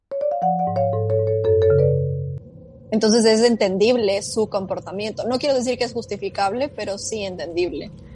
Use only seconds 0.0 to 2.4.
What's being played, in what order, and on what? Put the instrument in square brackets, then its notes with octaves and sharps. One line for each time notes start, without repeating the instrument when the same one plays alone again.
[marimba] C#5
D5
F5
F3 D5 F#5
D5 F#5
G#2
C#5 F5
G#2 A4
A4 C#5
G#2
A4 C#5
F#2 A4 C#5
A4 C#5
C#3
B4 D5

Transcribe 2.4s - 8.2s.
Entonces es entendible su comportamiento. No quiero decir que es justificable, pero sí entendible.